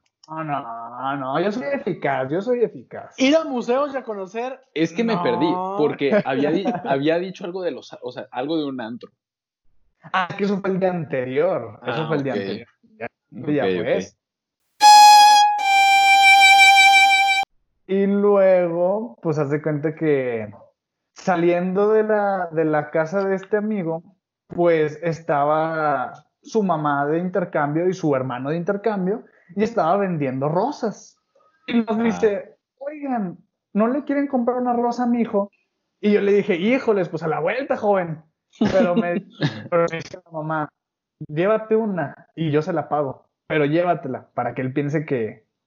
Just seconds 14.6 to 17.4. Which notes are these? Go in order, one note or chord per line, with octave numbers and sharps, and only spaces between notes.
G#5
G5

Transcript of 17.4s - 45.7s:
Y luego, pues haz de cuenta que saliendo de la, de la casa de este amigo, pues estaba su mamá de intercambio y su hermano de intercambio y estaba vendiendo rosas. Y nos dice, oigan, ¿no le quieren comprar una rosa a mi hijo? Y yo le dije, híjoles, pues a la vuelta, joven. Pero me, pero me dice la mamá, llévate una y yo se la pago, pero llévatela para que él piense que,